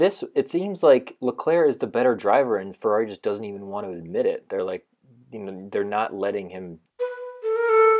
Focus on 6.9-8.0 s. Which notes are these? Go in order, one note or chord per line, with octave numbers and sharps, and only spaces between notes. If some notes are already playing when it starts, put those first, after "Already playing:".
B4
A4
A#4
A4